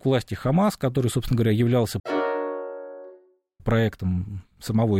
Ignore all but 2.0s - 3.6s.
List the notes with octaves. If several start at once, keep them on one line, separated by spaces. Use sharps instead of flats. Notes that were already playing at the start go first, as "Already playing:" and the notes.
D4 F#4 A#4 C#5 D#5 E5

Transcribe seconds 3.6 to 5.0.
проектом самого